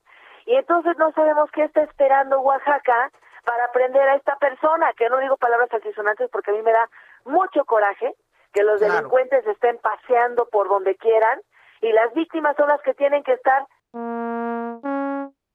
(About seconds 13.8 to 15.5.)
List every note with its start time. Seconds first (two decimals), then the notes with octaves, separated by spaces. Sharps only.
13.95 A#3
14.84 C#4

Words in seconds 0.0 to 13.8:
Y entonces no sabemos qué está esperando Oaxaca para prender a esta persona, que no digo palabras altisonantes porque a mí me da mucho coraje que los delincuentes estén paseando por donde quieran y las víctimas son las que tienen que estar